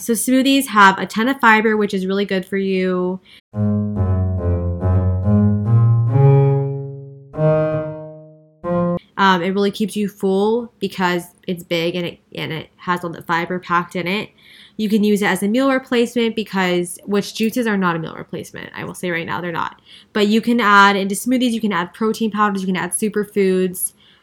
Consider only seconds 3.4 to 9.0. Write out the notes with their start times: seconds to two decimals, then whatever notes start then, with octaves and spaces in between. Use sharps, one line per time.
3.54 G#2
3.96 F#2
4.38 F2
4.81 F#2
5.23 G#2
5.66 A#2
6.09 C#3
7.36 D#3
8.64 F3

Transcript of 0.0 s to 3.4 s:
So smoothies have a ton of fiber, which is really good for you.